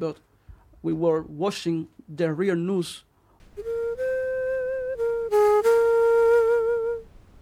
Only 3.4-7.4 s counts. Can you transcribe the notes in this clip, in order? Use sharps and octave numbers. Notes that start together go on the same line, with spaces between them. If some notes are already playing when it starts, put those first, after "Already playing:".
G#4
A#4
C5
A#4
G#4
A#4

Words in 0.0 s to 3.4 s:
But we were watching the real news